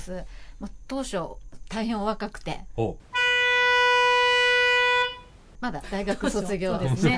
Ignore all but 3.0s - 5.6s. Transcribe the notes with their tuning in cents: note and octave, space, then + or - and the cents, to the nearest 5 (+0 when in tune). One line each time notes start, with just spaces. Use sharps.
B4 -5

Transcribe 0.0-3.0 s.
す。もう当初、大変お若くて、お。